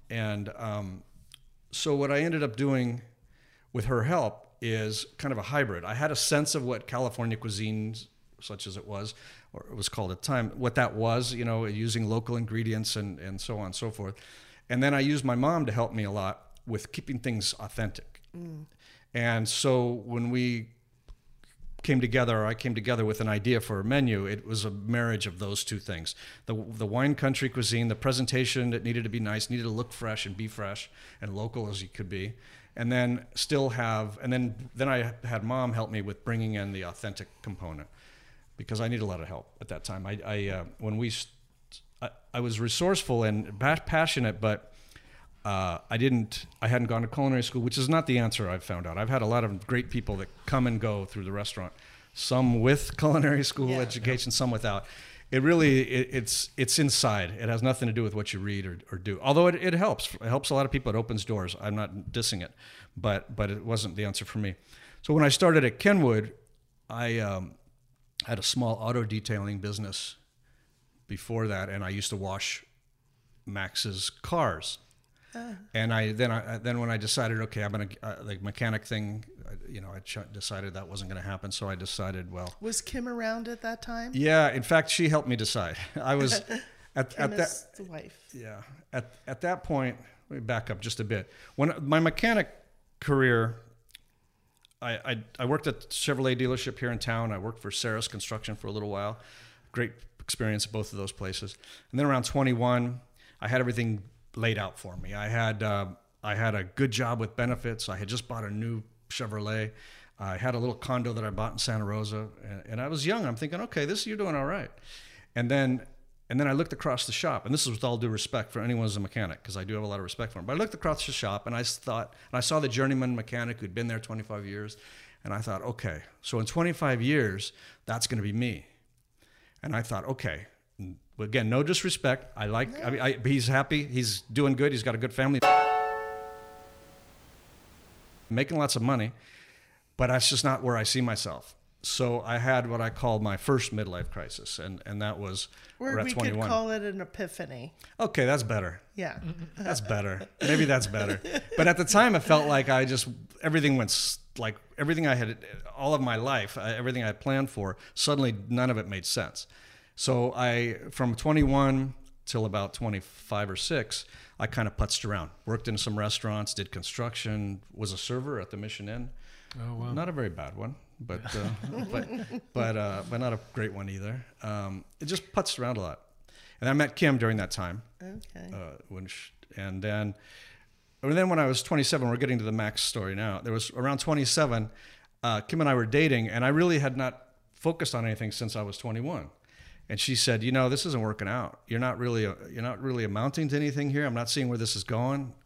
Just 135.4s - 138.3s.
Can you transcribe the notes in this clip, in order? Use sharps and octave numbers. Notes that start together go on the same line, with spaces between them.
A4 C#5 F#5 A5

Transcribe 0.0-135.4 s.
And um, so what I ended up doing with her help is kind of a hybrid. I had a sense of what California cuisine, such as it was, or it was called at the time, what that was, you know, using local ingredients and, and so on and so forth. And then I used my mom to help me a lot with keeping things authentic. And so when we came together, or I came together with an idea for a menu, it was a marriage of those two things. The, the wine country cuisine, the presentation, it needed to be nice, needed to look fresh and be fresh and local as you could be. And then still have, and then, then I had mom help me with bringing in the authentic component because I needed a lot of help at that time. I, I uh, when we, I, I was resourceful and pa- passionate, but uh, I didn't. I hadn't gone to culinary school, which is not the answer. I've found out. I've had a lot of great people that come and go through the restaurant. Some with culinary school Yeah. education, some without. It really it, it's it's inside. It has nothing to do with what you read or, or do. Although it, it helps. It helps a lot of people. It opens doors. I'm not dissing it, but but it wasn't the answer for me. So when I started at Kenwood, I um, had a small auto detailing business before that, and I used to wash Max's cars. And I then I then when I decided, okay, I'm gonna uh, the mechanic thing, uh, you know, I ch- decided that wasn't gonna happen. So I decided, well, Was Kim around at that time? yeah. In fact, she helped me decide. I was at at that wife. yeah at at that point. Let me back up just a bit. When my mechanic career, I I, I worked at Chevrolet dealership here in town. I worked for Saris Construction for a little while. Great experience at both of those places. And then around 21, I had everything laid out for me. I had uh, I had a good job with benefits. I had just bought a new Chevrolet. I had a little condo that I bought in Santa Rosa, and, and I was young. I'm thinking, okay, this you're doing all right. And then and then I looked across the shop, and this is with all due respect for anyone who's a mechanic, because I do have a lot of respect for him. But I looked across the shop, and I thought, and I saw the journeyman mechanic who'd been there 25 years, and I thought, okay, so in 25 years, that's going to be me. And I thought, okay, again, no disrespect. I like, I mean, I, he's happy, he's doing good, he's got a good family,